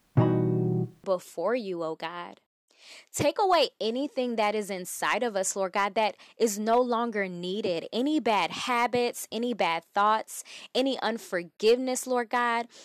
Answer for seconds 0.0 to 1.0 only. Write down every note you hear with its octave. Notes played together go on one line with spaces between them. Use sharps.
B2 E3 G3 D#4 F#4 B5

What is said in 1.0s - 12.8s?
before you, oh God. Take away anything that is inside of us, Lord God, that is no longer needed. Any bad habits, any bad thoughts, any unforgiveness, Lord God,